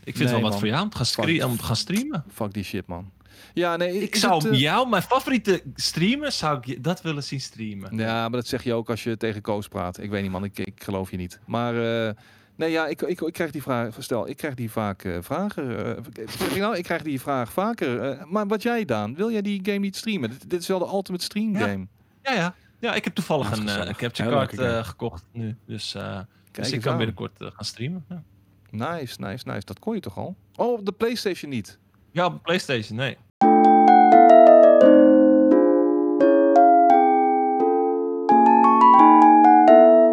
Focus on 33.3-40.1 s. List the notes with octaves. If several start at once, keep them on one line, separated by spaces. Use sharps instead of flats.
A3 D4 F4 A4 G5
G5
F#5
B3 E4 A4 F5
E5
D#5
D5
A3 C4 D#4 C5
D4 F4 G#4
C#4 E4 G#4 C#5
F5
C4 E4 G#4 G5
C#4 F4 A4
A#3 C#4 F4 G#4 G#5
A5
C#6
B5
G5
A#3 D#4 G#4 G#5
G#5
F#5
B3 E4 A4 E5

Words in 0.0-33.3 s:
Ik vind Nee, wel wat voor jou om te om te gaan streamen. Fuck die shit, man. Ja, nee, Ik zou het, eh, jou, mijn favoriete streamer, zou ik dat willen zien streamen. Ja, maar dat zeg je ook als je tegen Koos praat. Ik weet niet, man. Ik, ik geloof je niet. Maar eh, nee, ja, ik, ik, ik krijg die vraag. Stel, ik krijg die vaak eh, vragen. nou, ik krijg die vraag vaker. maar wat jij dan? Wil jij die game niet streamen? Dit, dit is wel de ultimate stream game. Ja, ja. Ja, ik heb toevallig Dat een, eh, gezellig. capture card eh, gekocht nu. Dus, eh, dus ik kan aan. binnenkort gaan streamen. Ja, Nice, nice, nice. Dat kon je toch al? Oh, op de PlayStation niet. ja op PlayStation, nee.